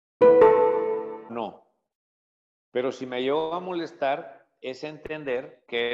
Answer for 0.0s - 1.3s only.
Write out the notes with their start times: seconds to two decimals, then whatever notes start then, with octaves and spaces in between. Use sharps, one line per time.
0.21 A3 E4 B4
0.41 A4